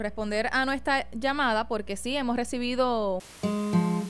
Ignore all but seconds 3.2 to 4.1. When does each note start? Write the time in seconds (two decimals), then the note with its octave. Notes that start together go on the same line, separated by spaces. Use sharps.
3.43 G#3
3.73 F3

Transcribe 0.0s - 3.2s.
responder a nuestra llamada, porque sí, hemos recibido